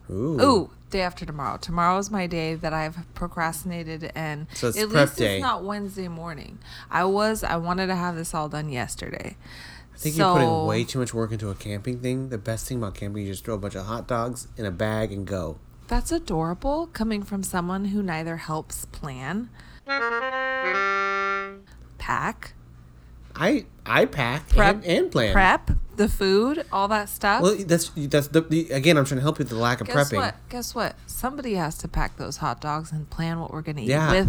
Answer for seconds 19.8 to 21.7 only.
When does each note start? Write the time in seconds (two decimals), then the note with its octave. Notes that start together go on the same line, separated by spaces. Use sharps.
19.89 C#4
19.99 A#3
20.10 A#3
20.20 C4
20.31 C4
20.64 F#3
20.73 G3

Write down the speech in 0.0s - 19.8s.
Ooh. Ooh, day after tomorrow. Tomorrow is my day that I've procrastinated, and So it's at prep least day. it's not Wednesday morning. I was. I wanted to have this all done yesterday. I think so, you're putting way too much work into a camping thing. The best thing about camping, you just throw a bunch of hot dogs in a bag and go. That's adorable, coming from someone who neither helps plan,